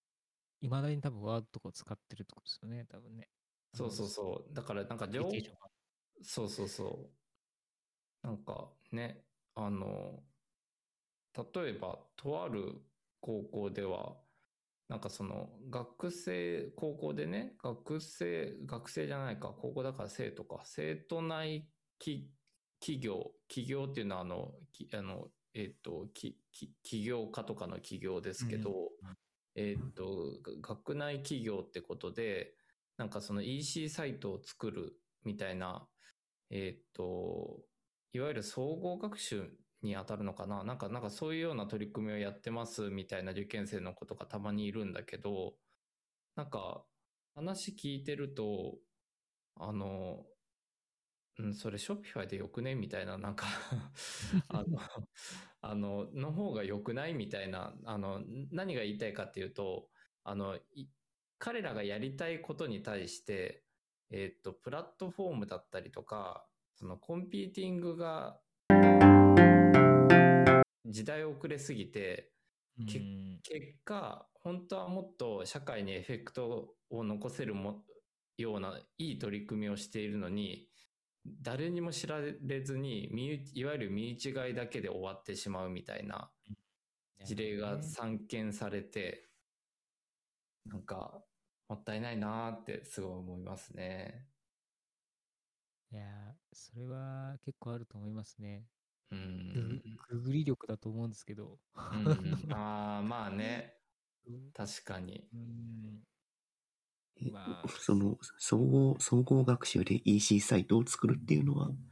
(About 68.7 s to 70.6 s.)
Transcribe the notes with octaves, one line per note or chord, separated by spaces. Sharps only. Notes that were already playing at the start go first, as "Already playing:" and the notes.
Already playing: G2 F3 G3 C4
A#3
G2 C4
F3
C3
F3
C3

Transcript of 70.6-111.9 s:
時代遅れすぎて、結果、本当はもっと社会にエフェクトを残せるもようないい取り組みをしているのに、誰にも知られずに、いわゆる身内買いだけで終わってしまうみたいな事例が散見されて、なんか、もったいないなーってすごい思いますね。いやー、それは結構あると思いますね。うグん。ググり力だと思うんですけど。うん、 ああ、まあね。うん確かに。うん えまあその、総合、総合学習で EC サイトを作るっていうのは、